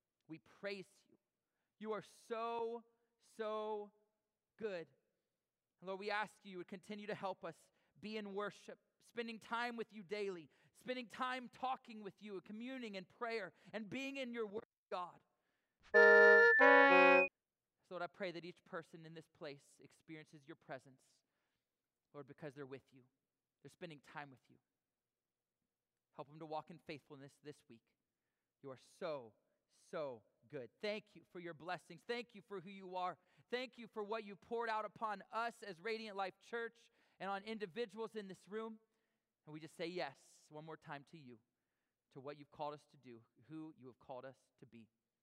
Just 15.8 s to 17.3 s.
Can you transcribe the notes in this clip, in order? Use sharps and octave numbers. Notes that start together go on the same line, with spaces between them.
G#3 A#4 A6
C#4 B4 D5
F#3 C5 D#7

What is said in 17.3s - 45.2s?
So, Lord, I pray that each person in this place experiences your presence, Lord, because they're with you. They're spending time with you. Help them to walk in faithfulness this week. You are so, so good. Thank you for your blessings. Thank you for who you are. Thank you for what you poured out upon us as Radiant Life Church and on individuals in this room. And we just say yes one more time to you, to what you've called us to do, who you have called us to be.